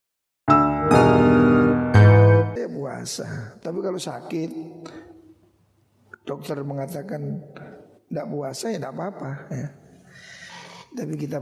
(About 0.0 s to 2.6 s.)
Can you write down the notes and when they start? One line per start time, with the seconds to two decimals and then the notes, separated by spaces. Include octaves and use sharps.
0.48 D2 E6
0.78 G2 D#3
0.91 E2 B2 D#6 F6
1.94 G#2 E3 B4 G6 C#7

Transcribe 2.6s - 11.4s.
ya puasa. Tapi kalau sakit dokter mengatakan tidak puasa ya tidak apa-apa ya. Tapi kita